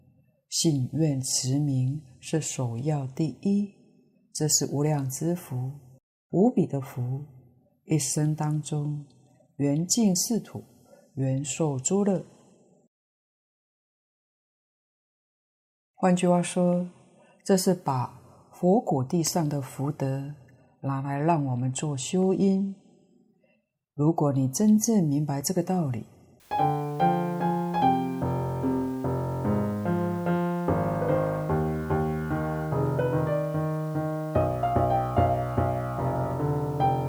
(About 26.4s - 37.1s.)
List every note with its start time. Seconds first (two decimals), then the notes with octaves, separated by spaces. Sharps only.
26.51 G#5
26.58 D3 G5
27.00 F3 G5
27.40 F3 G#5
27.74 G#5
27.82 C3 G5
28.22 F1
28.63 C3
29.04 F1
29.45 G#2
29.85 F3
30.26 F3
30.68 G#1
31.01 B4
31.08 D#3 C5
31.49 D#2
31.90 D#2
32.30 D#3
32.71 F1 G#4
32.99 B4
33.13 D#3
33.27 D5
33.54 D#3
33.95 D#3
34.35 B1 D#5
34.63 F5
34.76 B1
34.90 G5
35.16 B1 F5
35.57 B1
35.99 F1
36.39 D3
36.80 F1 G5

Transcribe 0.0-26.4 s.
信愿持名是首要第一，这是无量之福，无比的福。一生当中，缘尽四土，缘受诸乐。换句话说，这是把。佛果地上的福德拿来让我们做修因。如果你真正明白这个道理，